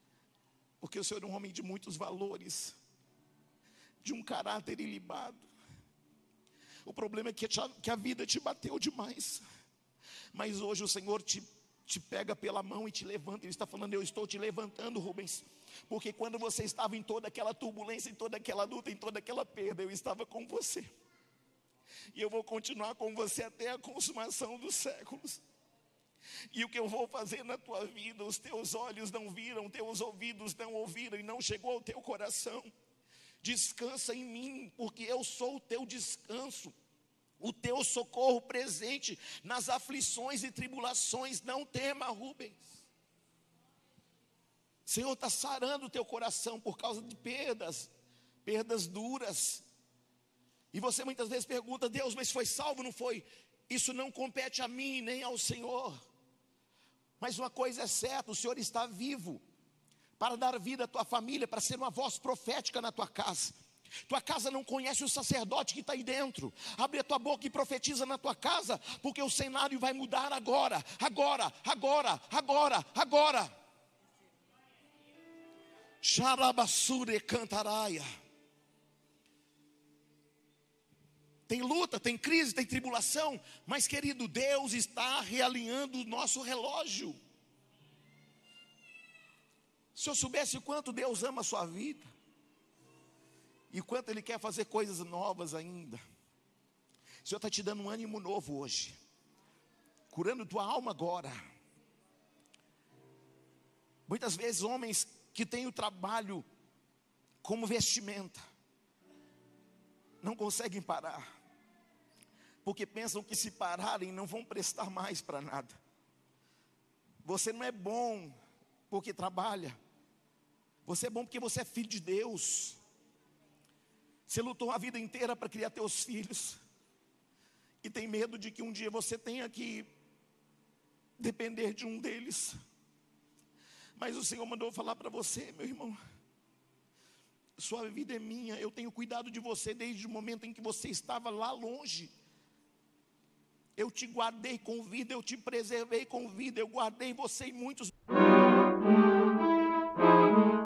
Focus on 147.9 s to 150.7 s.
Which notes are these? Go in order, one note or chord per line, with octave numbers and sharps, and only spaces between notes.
F#3 G3 B3 D#4 F4 C#5
G#3 A3 G4
E4
F3 D#4 E4 G#4
G#3 A3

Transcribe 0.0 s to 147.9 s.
Porque o Senhor é um homem de muitos valores, de um caráter ilibado. O problema é que a vida te bateu demais. Mas hoje o Senhor te, te pega pela mão e te levanta. Ele está falando: Eu estou te levantando, Rubens. Porque quando você estava em toda aquela turbulência, em toda aquela luta, em toda aquela perda, eu estava com você. E eu vou continuar com você até a consumação dos séculos. E o que eu vou fazer na tua vida, os teus olhos não viram, teus ouvidos não ouviram e não chegou ao teu coração. Descansa em mim, porque eu sou o teu descanso, o teu socorro presente nas aflições e tribulações. Não tema, Rubens. Senhor está sarando o teu coração por causa de perdas, perdas duras. E você muitas vezes pergunta, Deus, mas foi salvo, não foi? Isso não compete a mim nem ao Senhor. Mas uma coisa é certa: o Senhor está vivo para dar vida à tua família, para ser uma voz profética na tua casa. Tua casa não conhece o sacerdote que está aí dentro. Abre a tua boca e profetiza na tua casa, porque o cenário vai mudar agora, agora, agora, agora, agora. Xarabassure cantaraia. Tem luta, tem crise, tem tribulação, mas querido, Deus está realinhando o nosso relógio. Se eu soubesse o quanto Deus ama a sua vida, e quanto Ele quer fazer coisas novas ainda, o Senhor está te dando um ânimo novo hoje, curando tua alma agora. Muitas vezes, homens que têm o trabalho como vestimenta, não conseguem parar porque pensam que se pararem não vão prestar mais para nada. Você não é bom porque trabalha, você é bom porque você é filho de Deus. Você lutou a vida inteira para criar teus filhos, e tem medo de que um dia você tenha que depender de um deles. Mas o Senhor mandou falar para você, meu irmão. Sua vida é minha, eu tenho cuidado de você desde o momento em que você estava lá longe. Eu te guardei com vida, eu te preservei com vida, eu guardei você em muitos